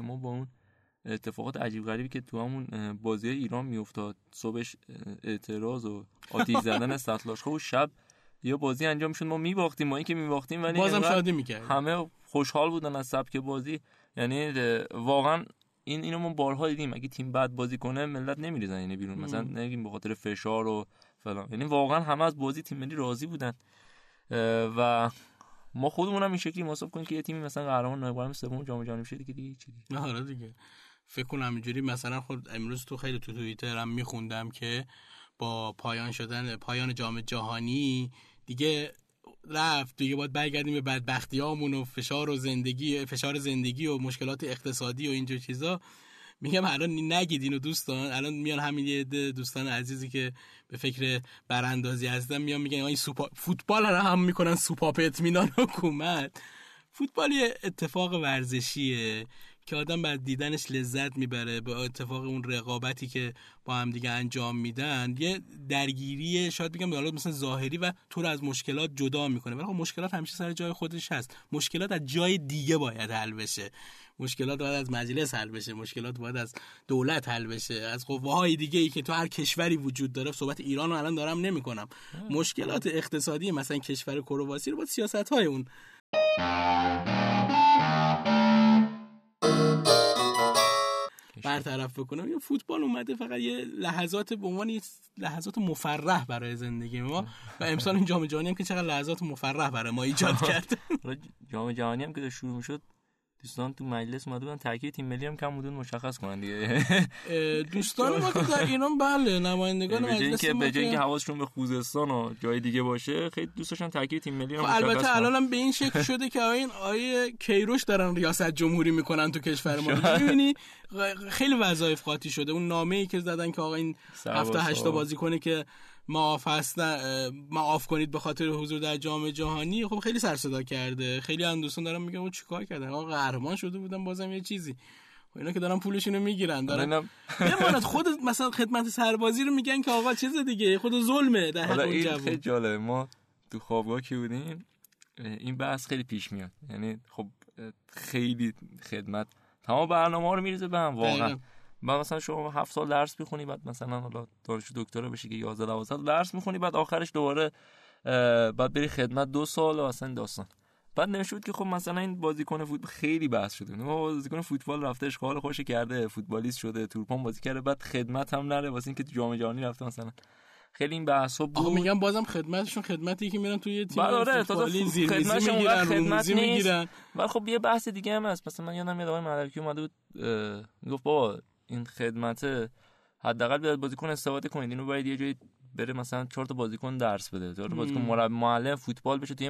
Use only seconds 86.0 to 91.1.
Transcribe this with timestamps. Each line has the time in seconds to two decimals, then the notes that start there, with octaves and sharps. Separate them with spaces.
86.14 D#5
86.38 F2
87.06 A#2 G3
87.49 C#4 A5
87.79 D#2
88.26 A3 D5
89.42 F#2 A2 D#3
89.85 D#4 F4 G#4 A#4 D5 F5
90.16 B3 F#4
90.34 A#2 B5
90.55 G#4 C#5 E5 A#5 C#6 D6